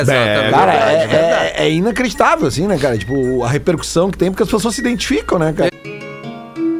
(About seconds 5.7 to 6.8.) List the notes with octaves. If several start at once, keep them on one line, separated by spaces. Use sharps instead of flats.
C#5
G#3
C#5
A#3
E4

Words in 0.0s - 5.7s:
É, exatamente. Cara, é, verdade, é- é inacreditável, assim, né, cara? Tipo, a repercussão que tem, porque as pessoas se identificam, né, cara?